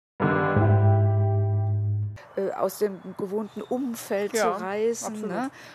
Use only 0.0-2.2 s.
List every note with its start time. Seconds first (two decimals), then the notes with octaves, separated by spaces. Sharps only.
0.20 G2 D3 D#3
0.56 G#2 E4 G4